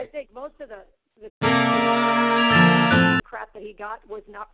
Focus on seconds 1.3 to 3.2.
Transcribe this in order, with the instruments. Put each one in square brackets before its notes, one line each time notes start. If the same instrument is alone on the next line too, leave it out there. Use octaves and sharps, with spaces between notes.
[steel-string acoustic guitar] C3 A4 [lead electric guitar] A#3 [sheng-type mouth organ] A#4 D5 E5
[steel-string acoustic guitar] C#3
[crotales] G#6 F7
[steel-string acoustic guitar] D3 F3 [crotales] E6 A6 E7
[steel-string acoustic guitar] A2 F3 C4 [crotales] F#6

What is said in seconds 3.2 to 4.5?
crap that he got was not